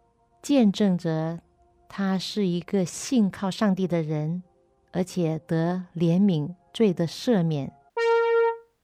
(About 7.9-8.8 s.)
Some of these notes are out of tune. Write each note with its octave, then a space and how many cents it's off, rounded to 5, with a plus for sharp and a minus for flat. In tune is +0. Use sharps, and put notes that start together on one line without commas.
A#4 -15